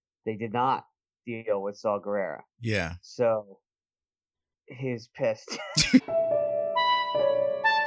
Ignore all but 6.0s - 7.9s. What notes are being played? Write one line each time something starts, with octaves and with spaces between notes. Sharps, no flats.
E5
D5
B5
D5
C#5
A5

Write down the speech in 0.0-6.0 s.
they did not deal with Saw Gerrera. Yeah. So he's pissed.